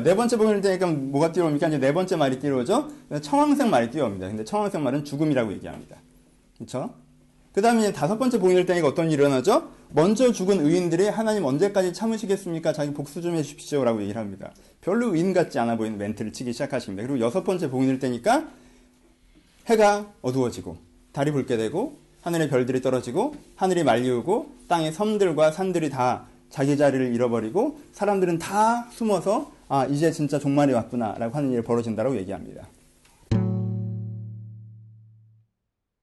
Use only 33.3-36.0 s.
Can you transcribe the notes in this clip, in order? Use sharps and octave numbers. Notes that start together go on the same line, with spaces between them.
A2 F#3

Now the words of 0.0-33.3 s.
네 번째 봉인을 떼니까 뭐가 뛰어옵니까? 이제 네 번째 말이 뛰어오죠? 청황색 말이 뛰어옵니다. 근데 청황색 말은 죽음이라고 얘기합니다. 그렇죠? 그 다음에 다섯 번째 봉인을 떼니까 어떤 일이 일어나죠? 먼저 죽은 의인들이 하나님 언제까지 참으시겠습니까? 자기 복수 좀 해주십시오. 라고 얘기를 합니다. 별로 의인 같지 않아 보이는 멘트를 치기 시작하십니다. 그리고 여섯 번째 봉인을 떼니까 해가 어두워지고 달이 붉게 되고 하늘의 별들이 떨어지고 하늘이 말리우고 땅의 섬들과 산들이 다 자기 자리를 잃어버리고 사람들은 다 숨어서 아 이제 진짜 종말이 왔구나 라고 하는 일이 벌어진다고 얘기합니다.